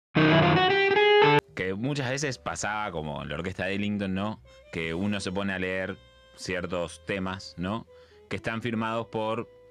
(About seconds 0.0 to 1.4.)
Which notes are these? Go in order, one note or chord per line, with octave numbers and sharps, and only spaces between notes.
F#2 D#3 F#3 D#4
E4
F4
F#4
G4
G4
G#4
D3 A4